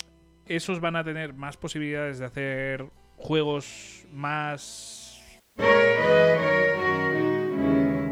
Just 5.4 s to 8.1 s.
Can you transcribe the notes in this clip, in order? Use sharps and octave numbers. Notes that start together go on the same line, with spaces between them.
A#2 G#3 A#4 C#5
F#2 E3 G#3 B4 D#5
F#2 D#3 F#3 A#4 C#5
F#2 D#3 F#3 F#4 A#4
A#2 G#3 D#4 F#4
D#2 C#3 E3 G#3 C#4 E4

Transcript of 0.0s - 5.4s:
esos van a tener más posibilidades de hacer juegos más,